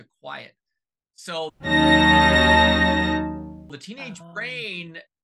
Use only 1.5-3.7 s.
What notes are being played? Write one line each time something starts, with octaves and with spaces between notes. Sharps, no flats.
D#2 F#3 C#4 D#4 A5 A#6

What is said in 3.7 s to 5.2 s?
the teenage uh-huh. brain,